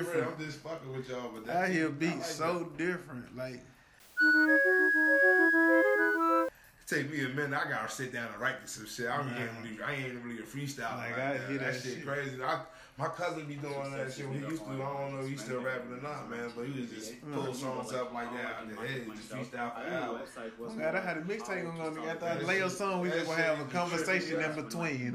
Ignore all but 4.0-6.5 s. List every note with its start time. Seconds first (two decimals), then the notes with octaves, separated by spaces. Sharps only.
4.18 D#4 F#6
4.33 D#4
4.48 C#5 G#6
4.63 F#4
4.78 D#4
4.93 D#4
5.07 C#5
5.22 F#4
5.37 E4
5.52 E4
5.68 C5
5.82 G#4
5.98 E4 F#6
6.13 E4 E6
6.27 C5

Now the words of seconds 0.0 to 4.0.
different. I'm just fucking with y'all, but that I hear beats like so that. different. Like,